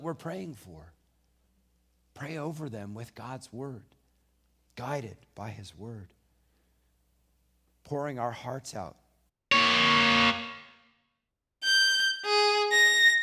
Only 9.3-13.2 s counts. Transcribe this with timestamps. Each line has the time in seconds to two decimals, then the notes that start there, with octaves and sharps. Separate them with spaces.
9.52 A#3 C#5
11.64 G6
12.25 G#4
12.72 A#6